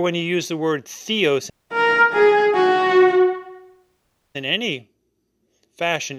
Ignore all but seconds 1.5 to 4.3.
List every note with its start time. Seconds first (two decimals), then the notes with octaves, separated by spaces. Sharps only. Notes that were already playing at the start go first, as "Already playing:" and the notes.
1.73 A#4
2.13 G#4
2.54 F#4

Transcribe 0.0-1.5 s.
when you use the word theos